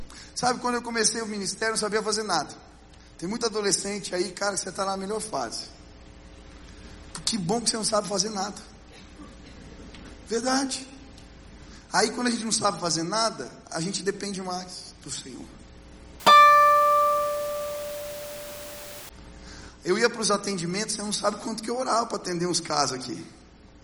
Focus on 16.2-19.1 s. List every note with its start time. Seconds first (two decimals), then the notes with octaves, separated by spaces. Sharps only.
16.27 D5 D6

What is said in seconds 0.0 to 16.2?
Sabe quando eu comecei o ministério, não sabia fazer nada. Tem muito adolescente aí, cara, que você está na melhor fase. Que bom que você não sabe fazer nada. Verdade. Aí quando a gente não sabe fazer nada, a gente depende mais do Senhor.